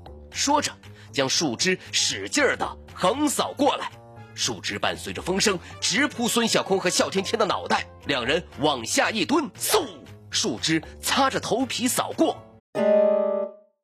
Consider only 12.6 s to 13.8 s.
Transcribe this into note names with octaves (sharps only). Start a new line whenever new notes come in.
G#3 A3 G4 G#4 D5 D#5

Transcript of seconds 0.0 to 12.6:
说着，将树枝使劲儿的横扫过来，树枝伴随着风声直扑孙小空和笑天天的脑袋。两人往下一蹲，嗖，树枝擦着头皮扫过。